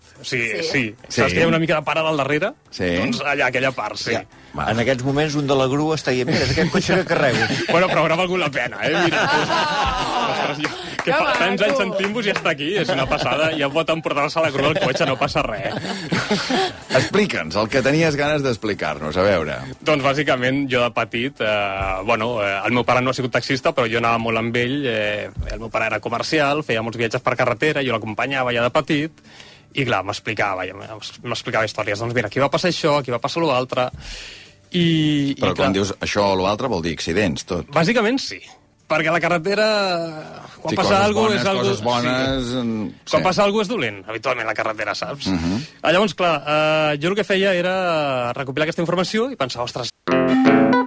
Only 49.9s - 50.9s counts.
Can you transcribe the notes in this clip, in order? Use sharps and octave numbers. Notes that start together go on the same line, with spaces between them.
F2 C3
C4
E2 A2 C#3
B4